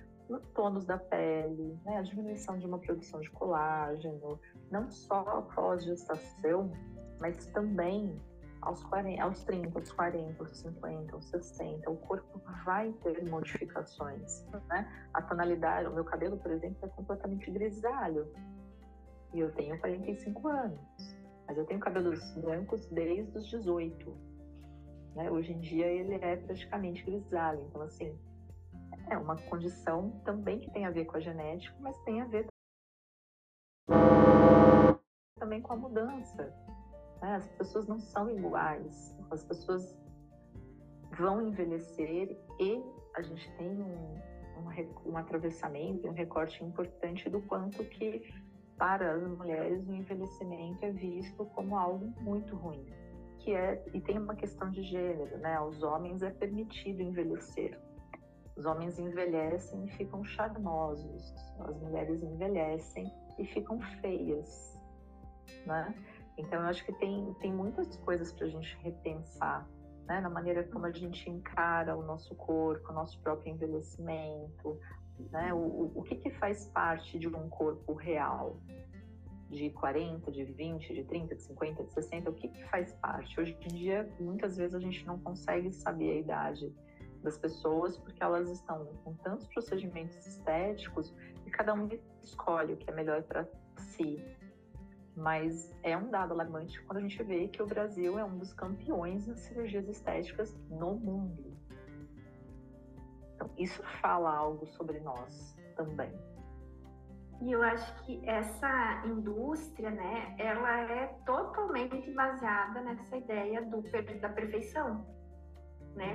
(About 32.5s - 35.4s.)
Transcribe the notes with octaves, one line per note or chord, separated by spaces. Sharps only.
D2 G#2 E3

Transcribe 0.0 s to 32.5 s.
no tônus da pele, né? a diminuição de uma produção de colágeno, não só após gestação, mas também aos, 40, aos 30, aos 40, aos 50, aos 60, o corpo vai ter modificações. Né? A tonalidade, o meu cabelo, por exemplo, é completamente grisalho. E eu tenho 45 anos. Mas eu tenho cabelos brancos desde os 18. Né? Hoje em dia ele é praticamente grisalho. Então, assim, é uma condição também que tem a ver com a genética, mas tem a ver